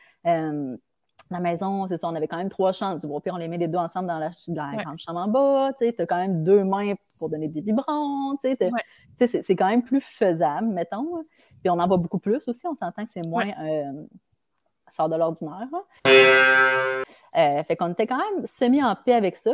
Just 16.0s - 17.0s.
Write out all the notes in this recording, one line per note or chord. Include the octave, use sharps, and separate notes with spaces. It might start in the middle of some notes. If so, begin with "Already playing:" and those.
C3